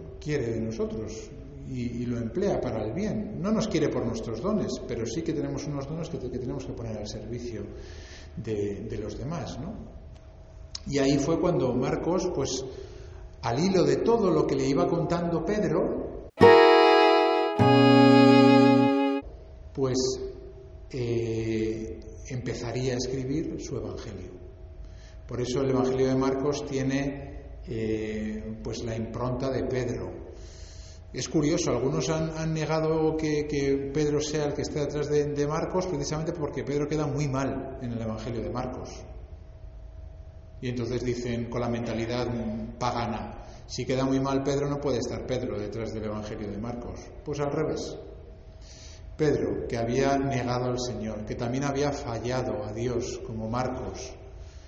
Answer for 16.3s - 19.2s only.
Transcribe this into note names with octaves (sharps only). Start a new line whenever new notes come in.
E4 F#4 G#4 A#4
B2 C#4 G#4 G#5